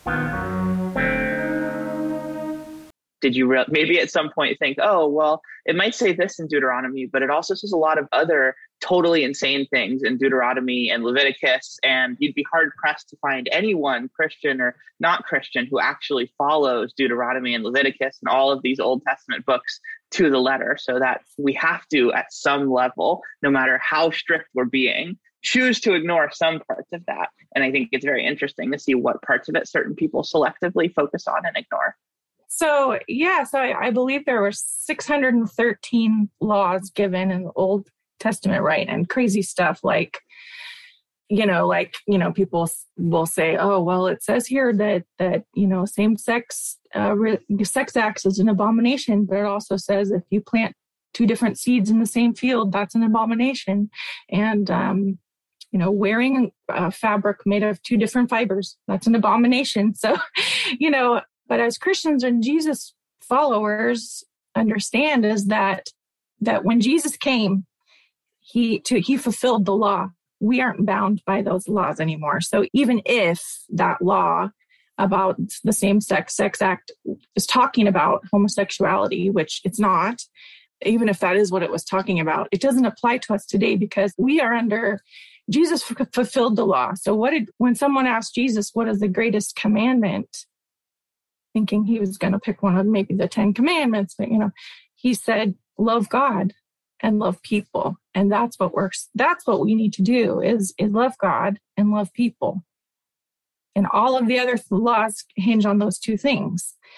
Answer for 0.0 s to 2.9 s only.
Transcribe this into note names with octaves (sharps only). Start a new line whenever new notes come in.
A#1 D#3 B3 F4
F#2 F#3
F1 D3 A3 C4
D#4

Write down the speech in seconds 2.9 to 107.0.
did you re- maybe at some point think oh well it might say this in deuteronomy but it also says a lot of other totally insane things in deuteronomy and leviticus and you'd be hard pressed to find anyone christian or not christian who actually follows deuteronomy and leviticus and all of these old testament books to the letter so that we have to, at some level, no matter how strict we're being, choose to ignore some parts of that. And I think it's very interesting to see what parts of it certain people selectively focus on and ignore. So, yeah, so I, I believe there were 613 laws given in the Old Testament, right? And crazy stuff like you know like you know people will say oh well it says here that that you know same sex uh, re- sex acts is an abomination but it also says if you plant two different seeds in the same field that's an abomination. And um you know wearing a fabric made of two different fibers that's an abomination. So you know but as christians and jesus followers understand is that that when jesus came he to he fulfilled the law we aren't bound by those laws anymore. So even if that law about the same sex sex act is talking about homosexuality, which it's not, even if that is what it was talking about, it doesn't apply to us today because we are under Jesus fulfilled the law. So what did when someone asked Jesus what is the greatest commandment, thinking he was going to pick one of maybe the 10 commandments, but you know, he said love God and love people. And that's what works. That's what we need to do is, is love God and love people. And all of the other laws hinge on those two things.